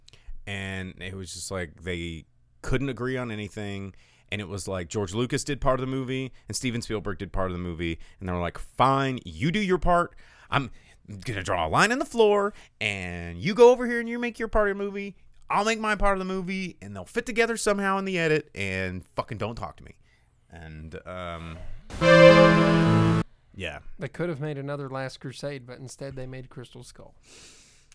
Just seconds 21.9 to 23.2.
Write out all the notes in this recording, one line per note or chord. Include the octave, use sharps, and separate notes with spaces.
E3 C5 D5
G#3
E3
A2